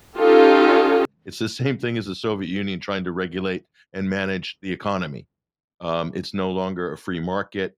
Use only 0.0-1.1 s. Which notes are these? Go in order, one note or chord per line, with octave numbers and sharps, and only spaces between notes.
C#4 D#4 F4 G4 A4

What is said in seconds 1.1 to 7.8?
it's the same thing as the Soviet Union trying to regulate and manage the economy. Um, it's no longer a free market.